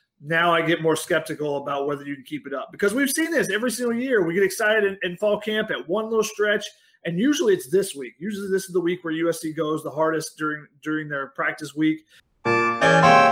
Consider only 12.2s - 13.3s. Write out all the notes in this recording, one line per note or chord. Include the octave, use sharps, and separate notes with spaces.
A#2 A5 D6
E3 C#4 G#4 A#4 D5 G#5 G6
C3 G#3 A#3 C#5 G5 C6 E6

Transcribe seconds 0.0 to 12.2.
Now I get more skeptical about whether you can keep it up because we've seen this every single year. We get excited in, in fall camp at one little stretch, and usually it's this week. Usually this is the week where USC goes the hardest during during their practice week,